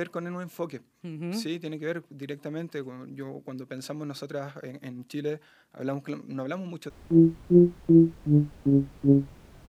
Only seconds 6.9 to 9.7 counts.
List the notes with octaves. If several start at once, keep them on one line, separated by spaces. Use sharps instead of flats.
E3
F3
E3
D3
C#3
C#3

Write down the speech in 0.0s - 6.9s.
ver con un enfoque, sí, tiene que ver directamente. Con, yo, cuando pensamos nosotras en, Chile, hablamos, no hablamos mucho